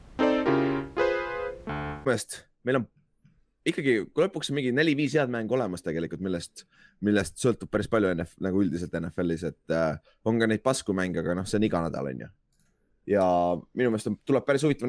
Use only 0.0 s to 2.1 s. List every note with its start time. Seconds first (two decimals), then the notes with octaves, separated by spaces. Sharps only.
0.19 C4 D#4 A4 C5 D5
0.46 C#3 C#4 E4 F4 G4 A#4
0.97 F4 G#4 B4 C5
1.67 D2 A3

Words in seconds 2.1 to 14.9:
meelest meil on ikkagi lõpuks mingi neli-viis head mängu olemas tegelikult, millest, millest sõltub päris palju NF, nagu üldiselt NFL-is, et äh, on ka neid pasku mänge, aga noh, see on iga nädal, on ju. ja minu meelest tuleb päris huvitav